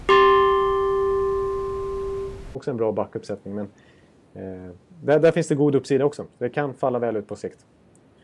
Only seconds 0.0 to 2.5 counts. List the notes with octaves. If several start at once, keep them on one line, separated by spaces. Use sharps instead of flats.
G4 C6 A6